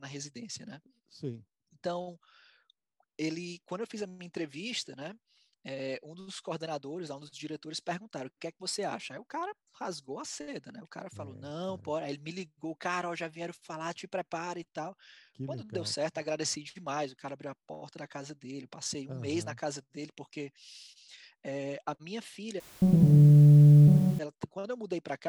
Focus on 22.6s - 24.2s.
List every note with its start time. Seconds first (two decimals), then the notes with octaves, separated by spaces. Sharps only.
22.82 F#3
22.93 E3
23.03 D3
23.87 F#3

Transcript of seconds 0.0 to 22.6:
na residência, né? Sim. Então, ele, quando eu fiz a minha entrevista, né? É, um dos coordenadores, um dos diretores perguntaram, o que é que você acha? Aí o cara rasgou a seda, né? O cara falou, é, não, é. pô, aí ele me ligou, cara, ó, já vieram falar, te prepara e tal. Que Quando legal. deu certo, agradeci demais, o cara abriu a porta da casa dele, passei um uhum. mês na casa dele, porque é, a minha filha,